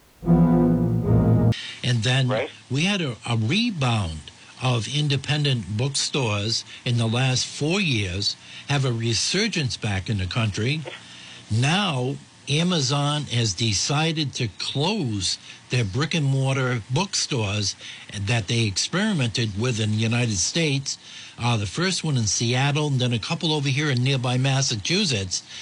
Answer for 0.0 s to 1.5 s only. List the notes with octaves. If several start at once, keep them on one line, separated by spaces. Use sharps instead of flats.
A#1 E3 F3 B3
A#2
A#1 E2 A2 G#3 A#3